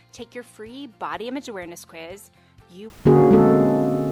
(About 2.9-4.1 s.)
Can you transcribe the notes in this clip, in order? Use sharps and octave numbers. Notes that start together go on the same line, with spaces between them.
D3 A#3 C#4 F#4 G#4
G#3 C4 A4